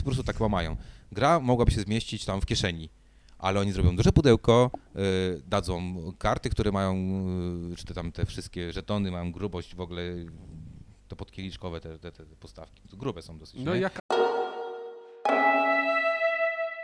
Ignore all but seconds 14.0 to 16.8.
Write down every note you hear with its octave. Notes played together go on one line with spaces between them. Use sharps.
F#4 A#4
C#4 E5 G#5